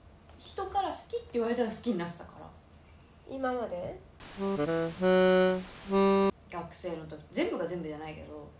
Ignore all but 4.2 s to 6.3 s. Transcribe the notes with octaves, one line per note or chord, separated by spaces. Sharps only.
G3
D3
E3
F#3
G3